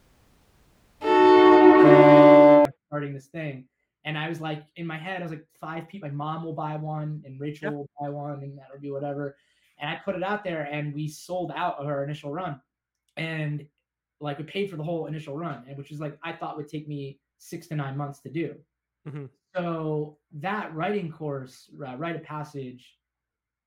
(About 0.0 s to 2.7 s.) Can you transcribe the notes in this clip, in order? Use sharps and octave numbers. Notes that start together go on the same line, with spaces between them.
D#4 F#4 A4
D3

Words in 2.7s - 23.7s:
I'm starting this thing. And I was like, in my head, I was like, five people. My mom will buy one, and Rachel yep. will buy one, and that'll be whatever. And I put it out there, and we sold out of our initial run, and like we paid for the whole initial run, and which is like I thought would take me six to nine months to do. Mm-hmm. So that writing course, uh, Write of Passage,